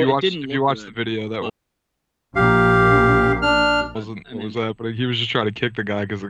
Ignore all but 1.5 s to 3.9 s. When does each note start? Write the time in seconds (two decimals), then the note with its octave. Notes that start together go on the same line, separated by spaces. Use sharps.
2.36 A#1 G4 F5
3.42 D4 F6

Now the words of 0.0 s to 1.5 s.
you it watched, didn't if you watched the video, that but,